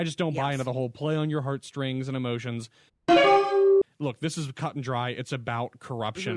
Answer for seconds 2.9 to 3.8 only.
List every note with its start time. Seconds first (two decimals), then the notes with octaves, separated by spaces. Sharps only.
3.08 E4
3.16 C#5
3.24 G4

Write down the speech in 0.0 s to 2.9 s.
just don't yes. buy into the whole play on your heartstrings and emotions